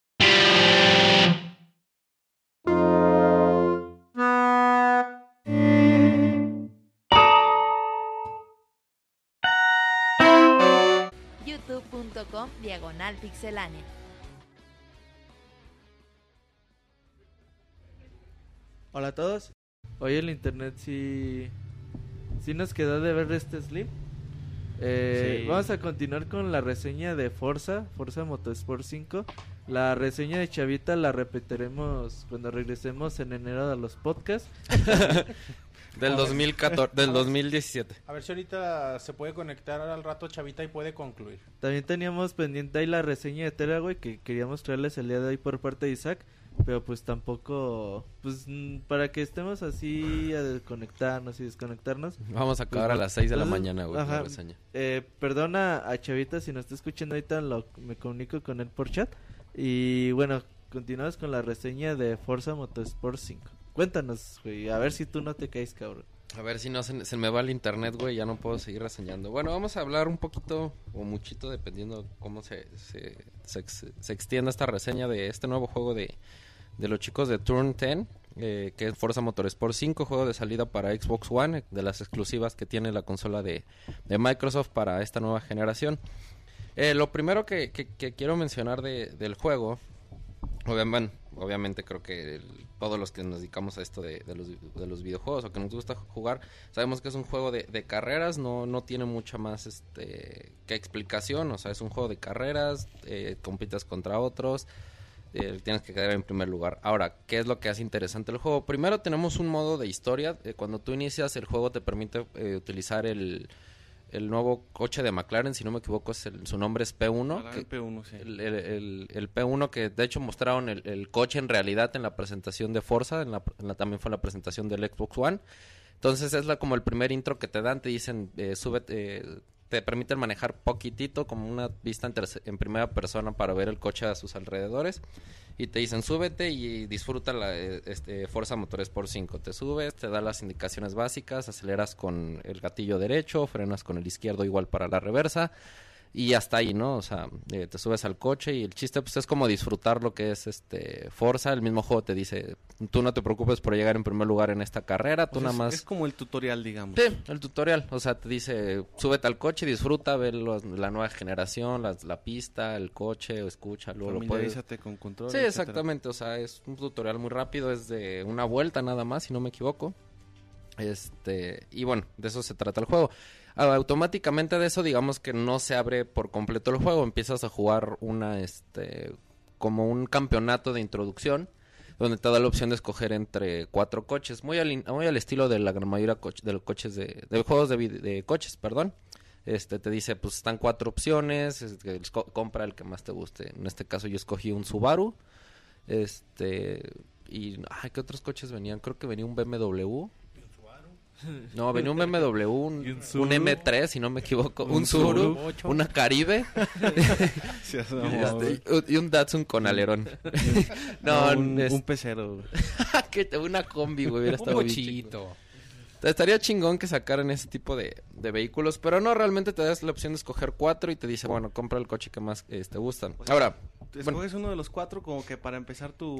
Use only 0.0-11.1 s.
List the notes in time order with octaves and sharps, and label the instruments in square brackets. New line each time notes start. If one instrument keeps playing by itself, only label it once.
[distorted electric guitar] F3 G3
[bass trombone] F2 [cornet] D#4 [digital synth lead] F4
[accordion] B3
[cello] A2 D4
[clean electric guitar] A4 D5 [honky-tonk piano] A#5 D#6
[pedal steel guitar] F#5 [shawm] A#5
[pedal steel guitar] C4 C5 [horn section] E4
[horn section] F#3 [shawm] D5